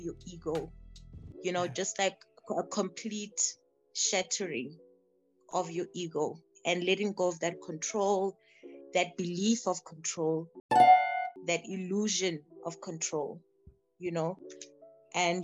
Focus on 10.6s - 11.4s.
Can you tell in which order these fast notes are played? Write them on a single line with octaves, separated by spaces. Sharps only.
A5 F#5 F5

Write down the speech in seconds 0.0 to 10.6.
your ego. You know just like a complete shattering of your ego and letting go of that control that belief of control,